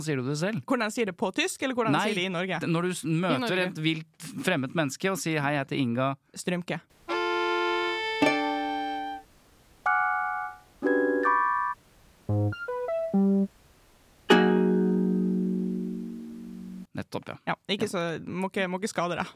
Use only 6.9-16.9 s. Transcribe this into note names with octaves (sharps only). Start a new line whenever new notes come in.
F4 A4
D4 D5 G5
F#5 G#5 D6 F6 F#6 C#7
C#4 D4 F#4 G4 B4 G#6
B5 C#6 D6 G6 A6
G#2
F6
B4
E5
G3
F#3 A#3 D#4 F#4 G#4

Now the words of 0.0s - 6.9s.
sier du det selv? Hvordan sier det på tysk, eller hvordan sier det i Norge? når du møter Norge. et vilt fremmed menneske og sier 'hei, jeg heter Inga' Strømke.